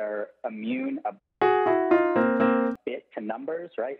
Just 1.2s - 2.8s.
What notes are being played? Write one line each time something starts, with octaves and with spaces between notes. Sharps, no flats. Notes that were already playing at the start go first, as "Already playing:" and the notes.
F#4 G#4
E4 F#4
D#4 F4
A#3 C4
A#3 C4